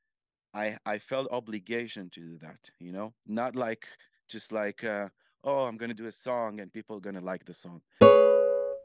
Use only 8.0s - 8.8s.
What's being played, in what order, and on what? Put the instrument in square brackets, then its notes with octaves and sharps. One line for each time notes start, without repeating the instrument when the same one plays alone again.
[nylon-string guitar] G#4 B4 C#5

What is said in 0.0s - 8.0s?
I I felt obligation to do that, you know, not like just like uh, oh I'm gonna do a song and people are gonna like the song.